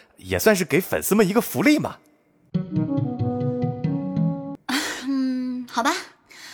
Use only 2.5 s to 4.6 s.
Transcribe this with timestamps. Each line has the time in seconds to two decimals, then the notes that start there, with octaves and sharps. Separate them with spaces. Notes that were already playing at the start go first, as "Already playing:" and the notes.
2.54 D#3 F#3
2.71 D#4
2.76 B2 D#3
2.87 C#4
2.97 A2 C#3
3.03 B3
3.19 G#2 B2 B3
3.40 A2 C#3
3.62 B2 D#3
3.84 D#3 F#3 C#4
4.16 E3 G#3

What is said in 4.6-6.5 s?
嗯，好吧。